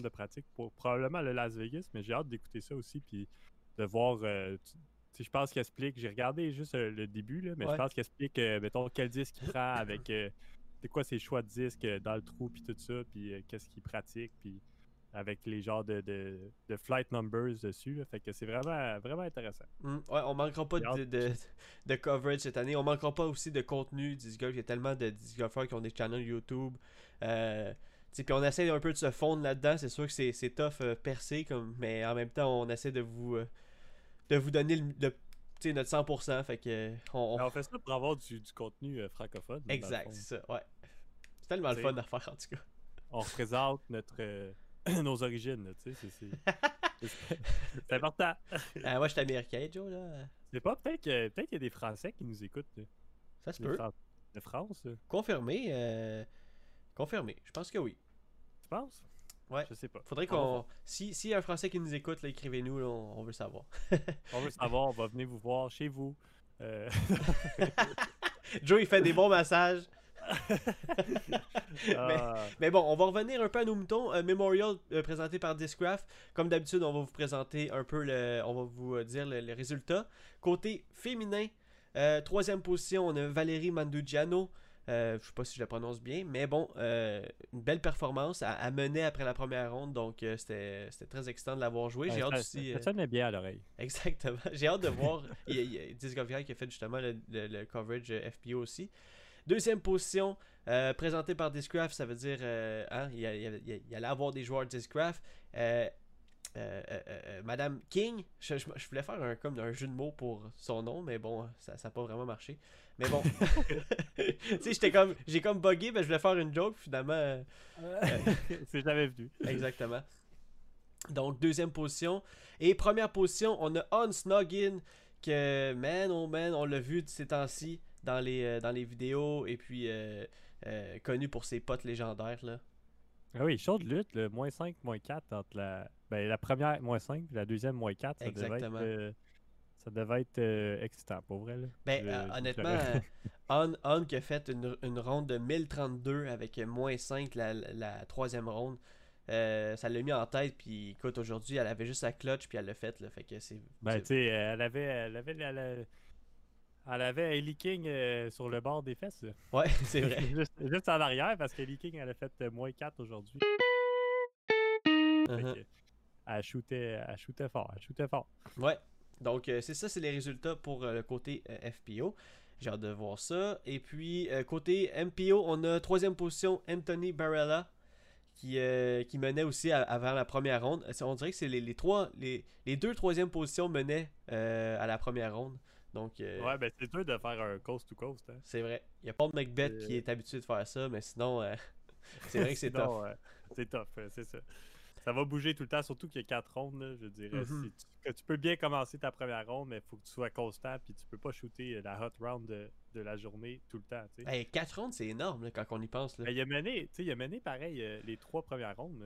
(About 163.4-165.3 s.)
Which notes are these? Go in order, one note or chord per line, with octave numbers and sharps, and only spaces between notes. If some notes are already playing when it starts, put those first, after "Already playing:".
G#4
B4
A4
D#4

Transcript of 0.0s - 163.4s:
de pratique pour probablement le Las Vegas, mais j'ai hâte d'écouter ça aussi, puis de voir. Euh, je pense qu'il explique. J'ai regardé juste le début, là, mais je pense qu'il explique, mettons, quel disque il prend avec. c'est quoi ses choix de disques dans le trou, puis tout ça, puis qu'est-ce qu'il pratique, puis avec les genres de, de, flight numbers dessus. fait que c'est vraiment, vraiment intéressant. Mm, ouais, on manquera pas de, de, coverage cette année. On manquera pas aussi de contenu disc golf. Il y a tellement de disc golfers qui ont des channels YouTube. Euh, puis on essaie un peu de se fondre là-dedans. C'est sûr que c'est tough euh, percer, comme, mais en même temps, on essaie de vous, euh, de vous donner le, notre 100%. Fait que, on, on... fait ça pour avoir du, du contenu euh, francophone. Exact, c'est ça. Ouais. C'est tellement le fun à faire en tout cas. On représente notre nos origines, tu sais, c'est important. Ah, moi, je suis américain, Joe, là. C'est pas peut-être qu'il peut y a des Français qui nous écoutent. Ça se peut. De France. Confirmé. Euh... Confirmé. Je pense que oui. Tu penses? Ouais. Je sais pas. Faudrait qu'on. Si, si y a un Français qui nous écoute, écrivez-nous, on, veut savoir. on veut savoir, on va venir vous voir chez vous. Euh... Joe, il fait des bons massages. Ah. mais, bon, on va revenir un peu à nos moutons. Euh, Memorial euh, présenté par Discraft. Comme d'habitude, on va vous présenter un peu le. On va vous euh, dire les résultats. Côté féminin, troisième position, on a Valérie Mandugiano. je sais pas si je la prononce bien, mais bon, une belle performance à, mener après la première ronde, donc c'était très excitant de l'avoir joué. J'ai hâte aussi. Ça sonne bien à l'oreille. Exactement. J'ai hâte de voir. il y a, Discovery qui a fait justement le coverage FPO aussi. Deuxième position, euh, présenté par Discraft, ça veut dire euh, hein, il, y allait avoir des joueurs Discraft. Euh, Madame King, je, voulais faire un, comme un jeu de mots pour son nom, mais bon, ça n'a pas vraiment marché. Mais bon, tu sais, j'étais comme, j'ai comme bugué, mais je voulais faire une joke, finalement. C'est jamais venu. Exactement. Donc, deuxième position. Et première position, on a On Snoggin, que, man, oh man, on l'a vu ces temps-ci dans les, euh, dans les vidéos et puis euh, euh, connu pour ses potes légendaires. Là. Ah oui, show de lutte, le moins 5, moins 4 entre la, ben, la première moins 5 et la deuxième moins 4. Ça Exactement. Devait être, ça devait être excitant, pour vrai. Là. Ben, honnêtement, On, On qui a fait une, une, ronde de 1032 avec moins 5 la, la, troisième ronde. ça l'a mis en tête, puis écoute, aujourd'hui, elle avait juste sa clutch, puis elle l'a fait, là, fait que c'est... Ben, tu sais, elle avait, elle avait, elle, elle avait Ellie King euh, sur le bord des fesses. Ouais, c'est vrai. juste, en arrière, parce qu'Ellie King, elle a fait euh, moins 4 aujourd'hui.